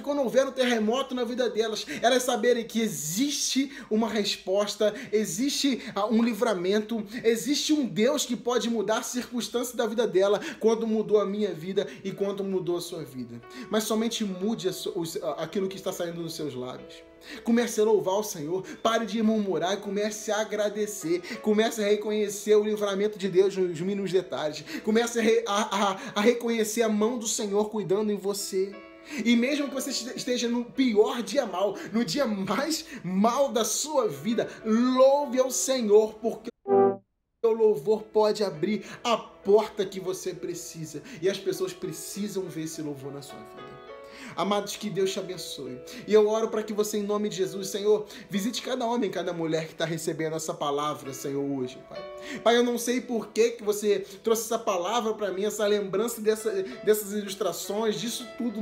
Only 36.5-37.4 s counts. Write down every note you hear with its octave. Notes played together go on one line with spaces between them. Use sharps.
A#2 G3 B3 G4